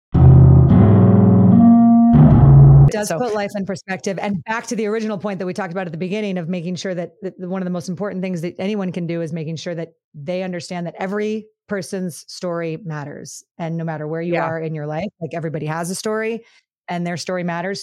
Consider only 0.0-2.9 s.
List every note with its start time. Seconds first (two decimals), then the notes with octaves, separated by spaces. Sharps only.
0.14 E2 C3
0.69 G#2 B2 F#3
1.52 A#3
2.13 D2 D#3 A3 B3
2.30 D#1 A#1 A2 C#3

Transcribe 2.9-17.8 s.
It does So- put life in perspective. And back to the original point that we talked about at the beginning of making sure that, that one of the most important things that anyone can do is making sure that they understand that every person's story matters. And no matter where you Yeah. are in your life, like everybody has a story and their story matters.